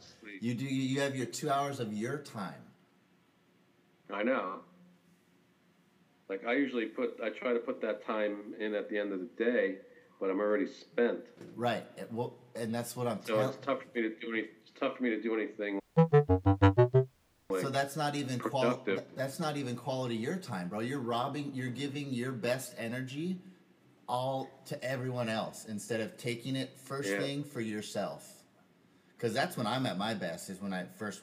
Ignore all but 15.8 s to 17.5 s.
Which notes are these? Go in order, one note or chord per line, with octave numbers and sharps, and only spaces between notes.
E3
D3
F#2
G2
G2
B2
C3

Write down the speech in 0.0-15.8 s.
to sleep. you do you have your 2 hours of your time. I know. Like I usually put, I try to put that time in at the end of the day, but I'm already spent. Right. And, well, and that's what I'm So telling it's tough for me to do any. It's tough for me to do anything